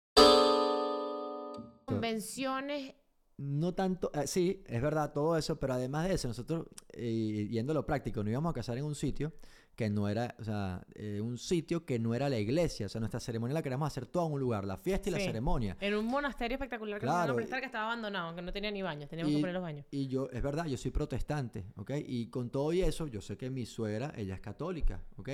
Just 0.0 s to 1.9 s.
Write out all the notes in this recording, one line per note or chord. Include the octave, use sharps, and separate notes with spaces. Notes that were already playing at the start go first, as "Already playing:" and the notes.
B3 D4 G#4 A4 C5